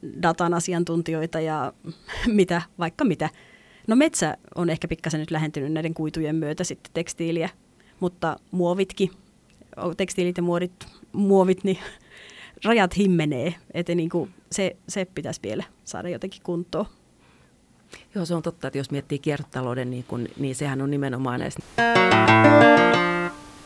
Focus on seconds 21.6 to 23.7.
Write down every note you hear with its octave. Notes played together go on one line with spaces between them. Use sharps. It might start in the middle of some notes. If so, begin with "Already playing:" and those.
A#3
F#3
A2
A2
D4
A#3
F3
F3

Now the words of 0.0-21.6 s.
datan asiantuntijoita ja mitä, vaikka mitä. No metsä on ehkä pikkasen nyt lähentynyt näiden kuitujen myötä sitten tekstiiliä, mutta muovitkin, tekstiilit ja muovit, muovit niin rajat himmenee, että niin kuin se, se pitäisi vielä saada jotenkin kuntoon. Joo, se on totta, että jos miettii kiertotalouden, niin, kun, niin sehän on nimenomaan näistä